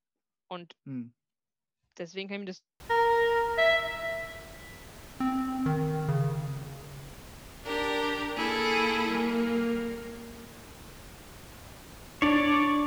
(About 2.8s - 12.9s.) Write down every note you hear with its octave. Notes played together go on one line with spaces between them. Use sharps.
A#4
E5
C4
D#3
C#3
D4 G4 A#4
A#3 E4 G#4 A4
G3 A#3
D4 C#5 D5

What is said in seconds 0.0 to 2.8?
Und hm. Deswegen kann ich mir das